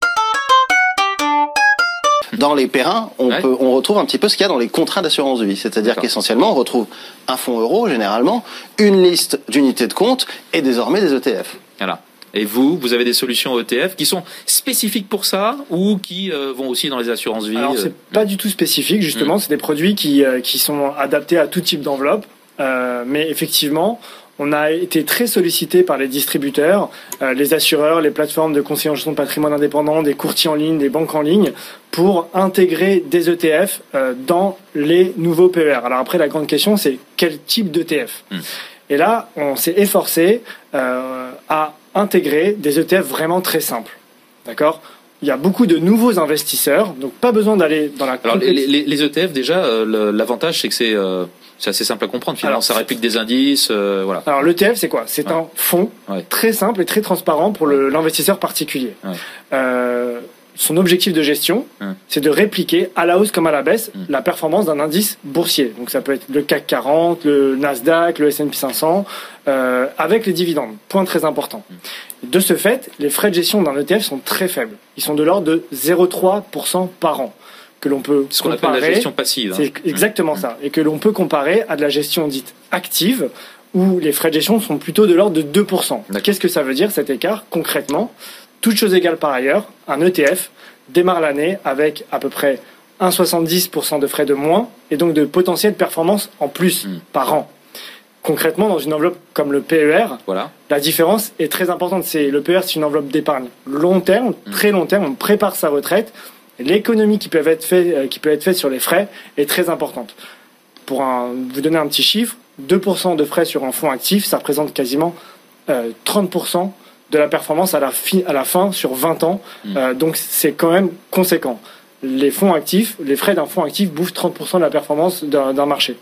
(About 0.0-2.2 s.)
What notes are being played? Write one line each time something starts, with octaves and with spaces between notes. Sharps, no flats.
F5
A4
C#5
C5
F#5
G4
D4
G#5
F5
D5